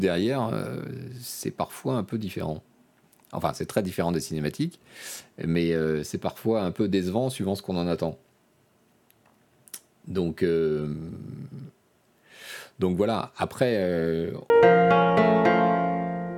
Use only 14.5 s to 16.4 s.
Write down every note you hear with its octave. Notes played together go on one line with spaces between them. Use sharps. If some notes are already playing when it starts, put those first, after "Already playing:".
Already playing: C#4 A#4
F3
C#4
A3
F3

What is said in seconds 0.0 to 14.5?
derrière, euh, c'est parfois un peu différent. Enfin, c'est très différent des cinématiques, mais euh, c'est parfois un peu décevant suivant ce qu'on en attend. Donc, donc voilà. Après,